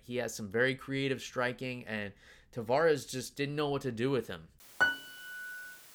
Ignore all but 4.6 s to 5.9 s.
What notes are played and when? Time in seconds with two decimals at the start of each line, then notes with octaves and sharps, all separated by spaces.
4.81 F#6